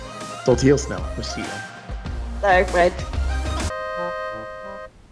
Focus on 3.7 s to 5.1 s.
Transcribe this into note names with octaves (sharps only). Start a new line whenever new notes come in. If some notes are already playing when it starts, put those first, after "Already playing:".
Already playing: C5 D#5
F3
A2
G3